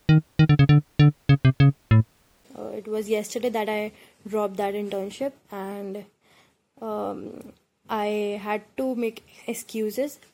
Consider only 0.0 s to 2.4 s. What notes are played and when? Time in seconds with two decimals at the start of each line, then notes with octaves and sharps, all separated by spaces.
0.09 D#3
0.39 D#3
0.49 D3
0.59 C#3
0.69 D3
0.99 D3
1.29 C#3
1.45 C3
1.60 C#3
1.91 A2